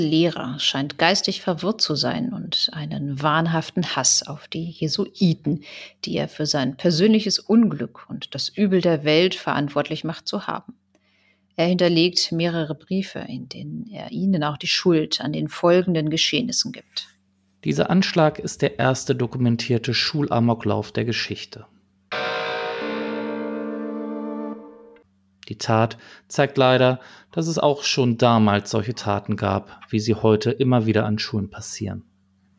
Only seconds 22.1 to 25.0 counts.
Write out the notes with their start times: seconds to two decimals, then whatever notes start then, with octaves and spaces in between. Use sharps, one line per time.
22.13 A#4 C5 D5 D#5 F#5
22.81 A3 D4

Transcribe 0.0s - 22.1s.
Lehrer scheint geistig verwirrt zu sein und einen wahnhaften Hass auf die Jesuiten, die er für sein persönliches Unglück und das Übel der Welt verantwortlich macht, zu haben. Er hinterlegt mehrere Briefe, in denen er ihnen auch die Schuld an den folgenden Geschehnissen gibt. Dieser Anschlag ist der erste dokumentierte Schulamoklauf der Geschichte.